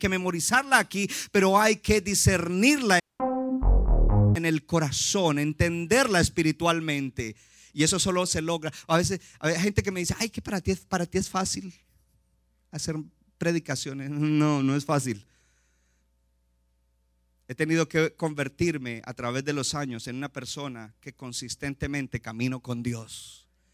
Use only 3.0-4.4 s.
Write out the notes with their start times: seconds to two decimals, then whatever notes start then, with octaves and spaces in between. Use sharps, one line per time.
3.20 C4
3.62 F#1
3.86 D#1
4.09 G#2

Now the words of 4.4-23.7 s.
en el corazón, entenderla espiritualmente. Y eso solo se logra. A veces hay gente que me dice, ay, que para ti, para ti es fácil hacer predicaciones. No, no es fácil. He tenido que convertirme a través de los años en una persona que consistentemente camino con Dios,